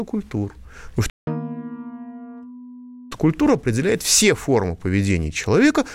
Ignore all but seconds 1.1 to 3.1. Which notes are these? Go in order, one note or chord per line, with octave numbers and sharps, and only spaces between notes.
D#3 A#3 B3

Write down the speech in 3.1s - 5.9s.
что культура определяет все формы поведения человека,